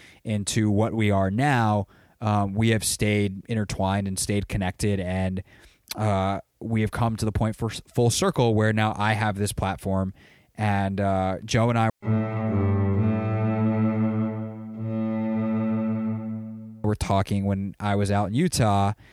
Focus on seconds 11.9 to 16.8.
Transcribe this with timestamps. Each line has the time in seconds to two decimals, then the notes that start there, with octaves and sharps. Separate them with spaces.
12.03 A2
12.49 G2
12.95 A2
14.77 A2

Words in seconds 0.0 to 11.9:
into what we are now, um, we have stayed intertwined and stayed connected. And uh, we have come to the point for full circle where now I have this platform. And uh, Joe and I